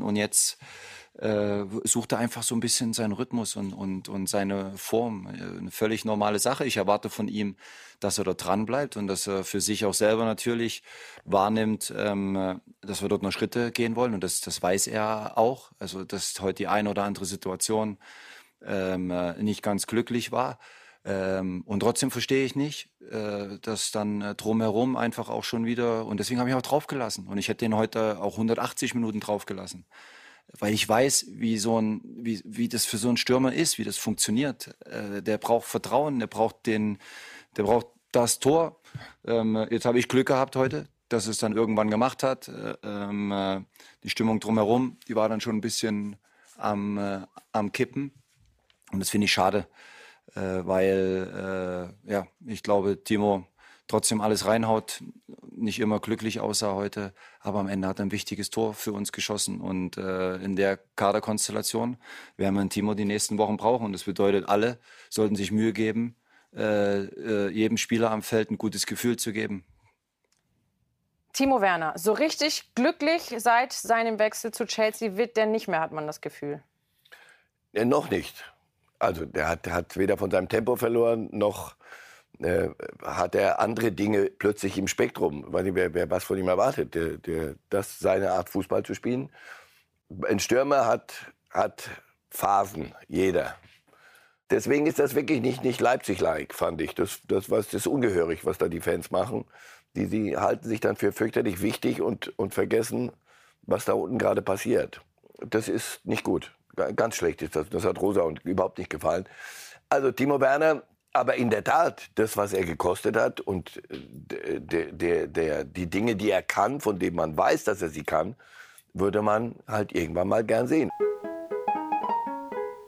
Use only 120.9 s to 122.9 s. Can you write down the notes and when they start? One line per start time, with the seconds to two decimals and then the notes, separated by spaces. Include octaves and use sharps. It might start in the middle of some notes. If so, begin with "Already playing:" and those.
Already playing: G#5
121.00 G#4 B4
121.24 E4
121.51 G#4 B4
121.68 G#5
121.75 D#4 A#5
121.92 G#5
122.01 A#4 B5
122.09 A#5
122.26 C#4
122.52 G#4 B4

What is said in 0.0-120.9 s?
und jetzt äh, sucht er einfach so ein bisschen seinen Rhythmus und, und, und seine Form. Äh, eine völlig normale Sache. Ich erwarte von ihm, dass er dort dran bleibt und dass er für sich auch selber natürlich wahrnimmt, ähm, dass wir dort noch Schritte gehen wollen. Und das, das weiß er auch. Also, dass heute die eine oder andere Situation ähm, äh, nicht ganz glücklich war. Ähm, und trotzdem verstehe ich nicht, äh, dass dann äh, drumherum einfach auch schon wieder, und deswegen habe ich auch draufgelassen. Und ich hätte ihn heute auch 180 Minuten draufgelassen. Weil ich weiß, wie so ein, wie, wie das für so einen Stürmer ist, wie das funktioniert. Äh, der braucht Vertrauen, der braucht den, der braucht das Tor. Ähm, jetzt habe ich Glück gehabt heute, dass es dann irgendwann gemacht hat. Äh, ähm, äh, die Stimmung drumherum, die war dann schon ein bisschen am, äh, am Kippen. Und das finde ich schade, äh, weil äh, ja, ich glaube, Timo trotzdem alles reinhaut, nicht immer glücklich aussah heute, aber am Ende hat er ein wichtiges Tor für uns geschossen und äh, in der Kaderkonstellation werden wir Timo die nächsten Wochen brauchen und das bedeutet, alle sollten sich Mühe geben, äh, äh, jedem Spieler am Feld ein gutes Gefühl zu geben. Timo Werner, so richtig glücklich seit seinem Wechsel zu Chelsea wird der nicht mehr, hat man das Gefühl. Ja, noch nicht. Also der hat, der hat weder von seinem Tempo verloren, noch äh, hat er andere Dinge plötzlich im Spektrum. Weil wer, wer was von ihm erwartet, der, der, das seine Art Fußball zu spielen. Ein Stürmer hat, hat Phasen, jeder. Deswegen ist das wirklich nicht, nicht Leipzig-like, fand ich. Das, das, was, das ist ungehörig, was da die Fans machen. Die, die halten sich dann für fürchterlich wichtig und, und vergessen, was da unten gerade passiert. Das ist nicht gut. Ganz schlecht ist das. Das hat Rosa und überhaupt nicht gefallen. Also Timo Werner, aber in der Tat, das, was er gekostet hat und äh, der, der, der, die Dinge, die er kann, von denen man weiß, dass er sie kann, würde man halt irgendwann mal gern sehen.